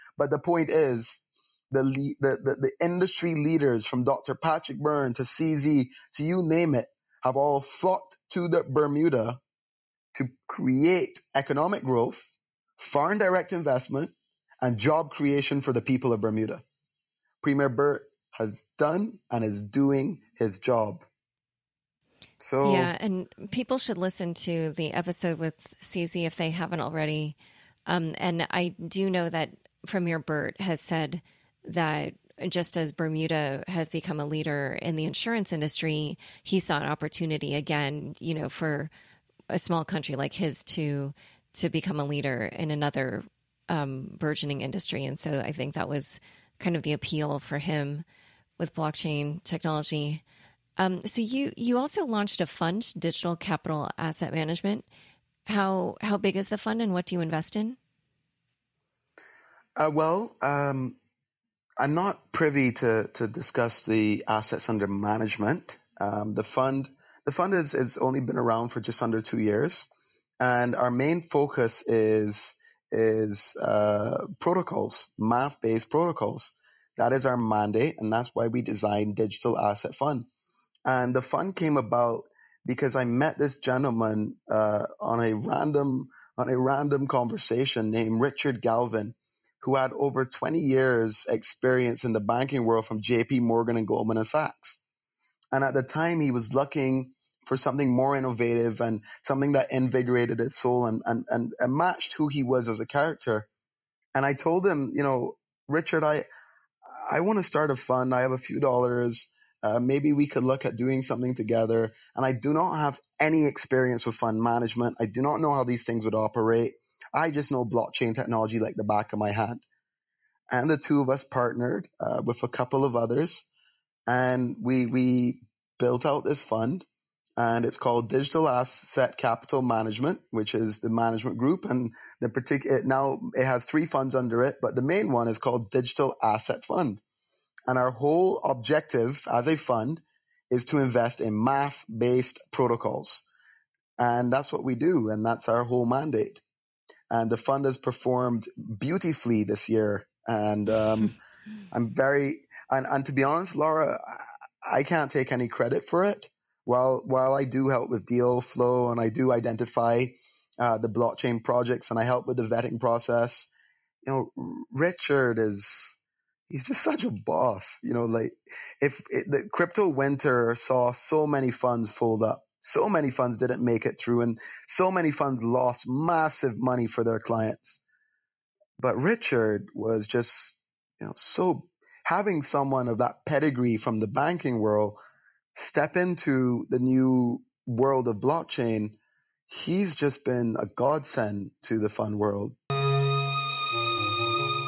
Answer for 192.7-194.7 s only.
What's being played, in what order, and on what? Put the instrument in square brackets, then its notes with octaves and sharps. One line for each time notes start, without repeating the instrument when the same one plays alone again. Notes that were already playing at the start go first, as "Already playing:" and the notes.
Already playing: [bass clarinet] C#3 [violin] D#6
[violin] D#6
[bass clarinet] A#2
G#2
A#2
C#3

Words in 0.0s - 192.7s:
But the point is the, the, the, the industry leaders from Dr. Patrick Byrne to CZ to you name it have all flocked to the Bermuda to create economic growth, foreign direct investment, and job creation for the people of Bermuda. Premier Burt has done and is doing his job. So Yeah, and people should listen to the episode with CZ if they haven't already. Um, and I do know that Premier Burt has said that just as Bermuda has become a leader in the insurance industry, he saw an opportunity again, you know, for a small country like his to to become a leader in another um, burgeoning industry. And so I think that was kind of the appeal for him with blockchain technology. Um, so you you also launched a fund, Digital Capital Asset Management. How how big is the fund, and what do you invest in? Uh, well, um, I'm not privy to to discuss the assets under management. Um, the fund the fund has, only been around for just under two years, and our main focus is is uh, protocols, math based protocols. That is our mandate, and that's why we designed Digital Asset Fund. And the fund came about because I met this gentleman uh, on a random on a random conversation named Richard Galvin, who had over 20 years experience in the banking world from JP Morgan and Goldman Sachs. And at the time he was looking for something more innovative and something that invigorated his soul and, and, and, and matched who he was as a character. And I told him, you know, Richard, I, I want to start a fund. I have a few dollars. Uh, maybe we could look at doing something together. And I do not have any experience with fund management. I do not know how these things would operate. I just know blockchain technology like the back of my hand. And the two of us partnered uh, with a couple of others, and we we built out this fund, and it's called Digital Asset Capital Management, which is the management group, and the particular now it has three funds under it, but the main one is called Digital Asset Fund, and our whole objective as a fund is to invest in math based protocols, and that's what we do, and that's our whole mandate and the fund has performed beautifully this year. And um, I'm very and, and to be honest, Laura, I can't take any credit for it. While while I do help with deal flow and I do identify uh, the blockchain projects and I help with the vetting process, you know, Richard is he's just such a boss. You know, like if it, the crypto winter saw so many funds fold up so many funds didn't make it through and so many funds lost massive money for their clients. But Richard was just, you know, so having someone of that pedigree from the banking world step into the new world of blockchain, he's just been a godsend to the fun world,